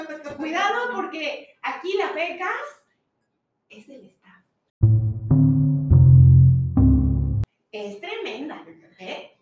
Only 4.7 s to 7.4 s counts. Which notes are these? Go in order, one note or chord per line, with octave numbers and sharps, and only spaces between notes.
A2
D3 C4
F2 C3
C#2 G#2 C4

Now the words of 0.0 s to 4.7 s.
cuidado porque aquí la pecas es del staff.